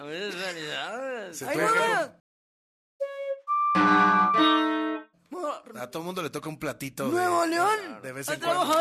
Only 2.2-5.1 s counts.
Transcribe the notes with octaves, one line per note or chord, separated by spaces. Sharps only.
C#5
D6
G2 B2 F#3
A3 D#4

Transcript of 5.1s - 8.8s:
a- todo mundo le toca un platito. de- Nuevo León! De vez en cuando.